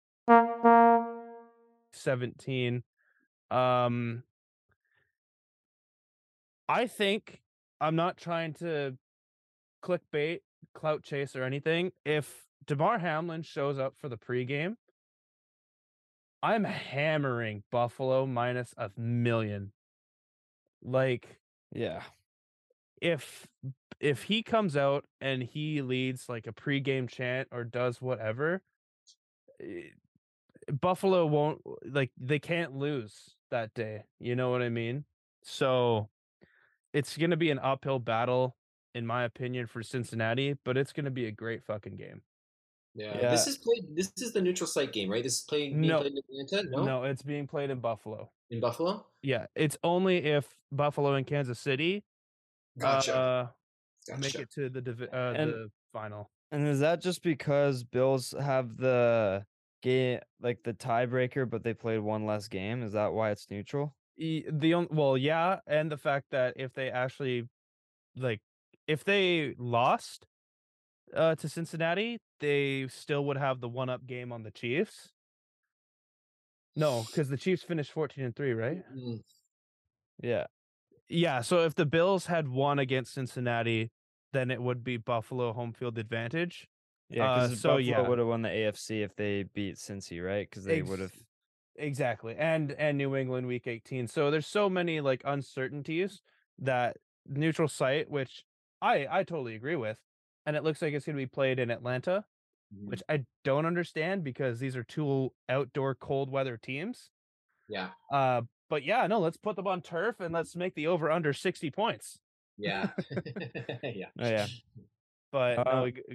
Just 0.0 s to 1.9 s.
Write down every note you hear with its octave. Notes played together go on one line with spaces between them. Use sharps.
A#3
A#3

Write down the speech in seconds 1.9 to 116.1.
seventeen. Um, I think I'm not trying to clickbait clout chase or anything. If Damar Hamlin shows up for the pregame, I'm hammering Buffalo minus a million. Like Yeah. if if he comes out and he leads like a pregame chant or does whatever, eh, Buffalo won't like they can't lose that day. You know what I mean? So it's gonna be an uphill battle, in my opinion, for Cincinnati, but it's gonna be a great fucking game. Yeah. Yeah. This is played. This is the neutral site game, right? This is playing being No. played in Atlanta. No? No, it's being played in Buffalo. in Buffalo. Yeah, it's only if Buffalo and Kansas City Gotcha. uh, gotcha. make it to the divi- uh, And- the final. And is that just because Bills have the game like the tiebreaker, but they played one less game? Is that why it's neutral? The on- well yeah and the fact that if they actually like if they lost uh to cincinnati they still would have the one up game on the chiefs no because the chiefs finished 14 and 3 right Mm, Yeah. yeah so if the bills had won against cincinnati then it would be buffalo home field advantage Yeah, Uh, because so, Buffalo yeah. would have won the AFC if they beat Cincy, right? Because they Ex- would have. Exactly. And and New England week 18. So there's so many like uncertainties that neutral site, which I I totally agree with. And it looks like it's going to be played in Atlanta, mhm. which I don't understand because these are two outdoor cold weather teams. Yeah. Uh but yeah, no, let's put them on turf and let's make the over under 60 points. Yeah. yeah. Oh yeah. But Uh, no, we,